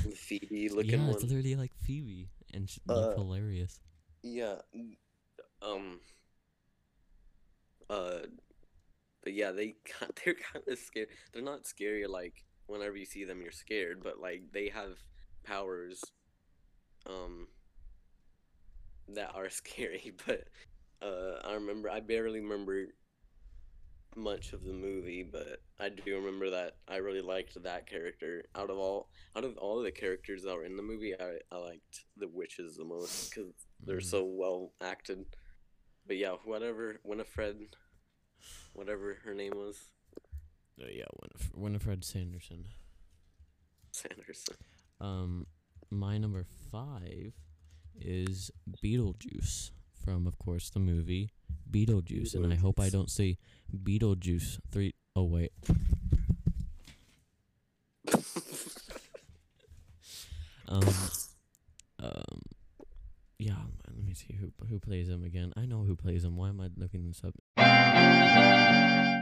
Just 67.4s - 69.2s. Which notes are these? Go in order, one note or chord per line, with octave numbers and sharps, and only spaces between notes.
B2 G#3 C4 F5 G5
C3 F3 A#3 C#4 F5 G5
B2 G3 B3 D4
C#3 F#3 A#3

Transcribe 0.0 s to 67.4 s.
Phoebe looking yeah one. it's literally like Phoebe and she's like Uh, hilarious Yeah. Um uh But yeah, they got, they're kind of scary. They're not scary like whenever you see them you're scared, but like they have powers um that are scary, but uh I remember I barely remember much of the movie, but I do remember that I really liked that character. Out of all out of all the characters that were in the movie, I, I liked the witches the most because they're Mhm. so well acted. But yeah, whatever Winifred, whatever her name was, Uh, yeah, Winif- Winifred Sanderson. Sanderson. Um, my number five is Beetlejuice from, of course, the movie Beetlejuice, and I hope I don't see Beetlejuice three oh wait. Um, um, yeah. Let me see who who plays him again. I know who plays him. Why am I looking this up?